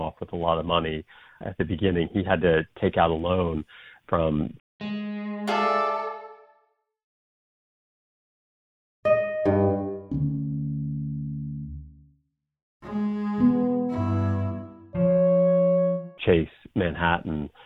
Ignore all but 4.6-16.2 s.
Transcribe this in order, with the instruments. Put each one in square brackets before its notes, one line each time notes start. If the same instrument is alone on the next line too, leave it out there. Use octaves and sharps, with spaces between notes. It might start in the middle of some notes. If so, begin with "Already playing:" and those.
[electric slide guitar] G#3
[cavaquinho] F4 G#4 E5 [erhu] A4 [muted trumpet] D5
[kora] D#5
G2
[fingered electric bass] D2 D3 C#4
[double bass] G#3
[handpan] E3 B3
[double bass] G2 E4
[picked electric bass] F3 [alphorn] C#5